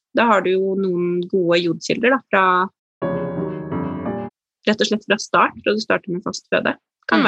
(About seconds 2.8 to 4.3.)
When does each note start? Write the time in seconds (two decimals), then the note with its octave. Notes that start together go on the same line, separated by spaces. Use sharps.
3.02 F1 E2 C#3 F3 C#5
3.37 D#2 D#3 F#3
3.71 G1 F2 D3
4.05 A#2 G3 D5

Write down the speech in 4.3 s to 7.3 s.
rett og slett fra start, når du starter med fastføde. Kan Mm.